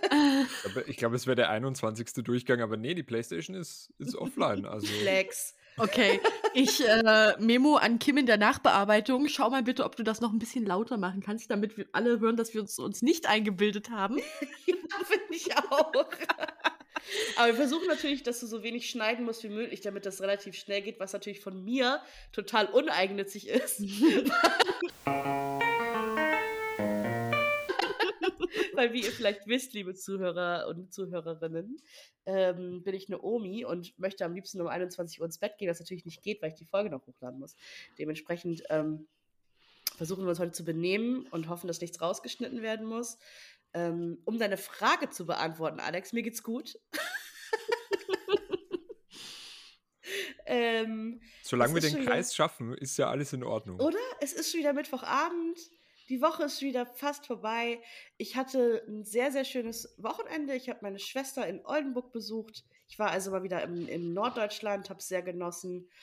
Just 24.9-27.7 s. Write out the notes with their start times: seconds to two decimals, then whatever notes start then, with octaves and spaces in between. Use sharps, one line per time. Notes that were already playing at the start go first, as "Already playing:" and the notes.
25.07 C#3
25.25 C#3
25.61 A#4
25.80 A#3
25.94 A3
26.17 D#4
26.33 A4
26.79 G#2
27.04 A#2
27.33 D5